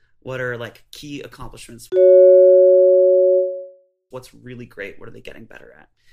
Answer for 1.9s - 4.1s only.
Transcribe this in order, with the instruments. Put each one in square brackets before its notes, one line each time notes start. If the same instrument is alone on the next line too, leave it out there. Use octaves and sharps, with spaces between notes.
[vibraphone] F#4 C#5